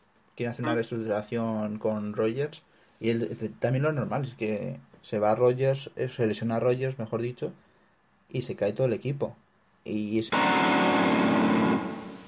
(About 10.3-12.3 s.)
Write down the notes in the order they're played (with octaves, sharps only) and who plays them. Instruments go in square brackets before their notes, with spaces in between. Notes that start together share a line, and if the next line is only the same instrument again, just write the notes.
[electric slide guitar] F#2 A2 C4 D4 F#4 A#5